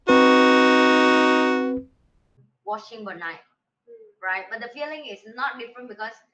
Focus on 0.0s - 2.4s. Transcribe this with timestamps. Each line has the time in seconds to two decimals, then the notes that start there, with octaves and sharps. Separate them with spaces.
0.09 C4 D#4 F#4 B4